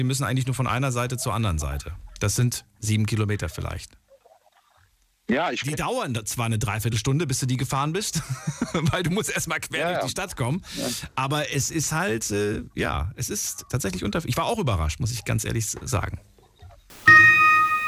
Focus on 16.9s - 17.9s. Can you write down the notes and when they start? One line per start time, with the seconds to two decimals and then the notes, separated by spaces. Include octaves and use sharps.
17.08 D#6 A#6